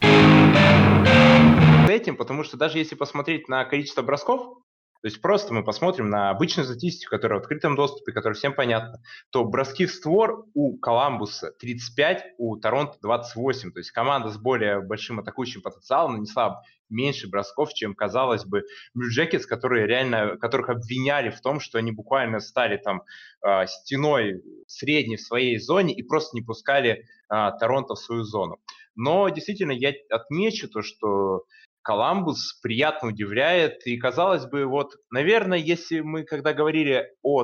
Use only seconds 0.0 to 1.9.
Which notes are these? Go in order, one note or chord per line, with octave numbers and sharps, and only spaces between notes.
G2 D#3 G#3 C4 G#4
G2 D#3 G#3 D5
F2 D#3 A#3 C5
F2 D#3 A#3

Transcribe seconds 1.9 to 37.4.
этим, потому что даже если посмотреть на количество бросков, то есть просто мы посмотрим на обычную статистику, которая в открытом доступе, которая всем понятна, то броски в створ у Коламбуса 35, у Торонто 28. То есть команда с более большим атакующим потенциалом нанесла меньше бросков, чем, казалось бы, Blue которые реально, которых обвиняли в том, что они буквально стали там э, стеной средней в своей зоне и просто не пускали э, Торонто в свою зону. Но действительно я отмечу то, что Коламбус приятно удивляет. И казалось бы, вот, наверное, если мы когда говорили о